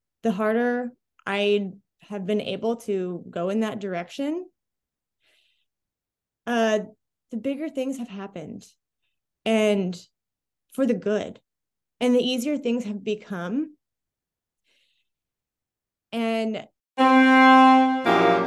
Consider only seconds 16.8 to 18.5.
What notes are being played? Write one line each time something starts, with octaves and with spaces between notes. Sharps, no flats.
C4
F#2 A#2 F3 A#3 E4 G4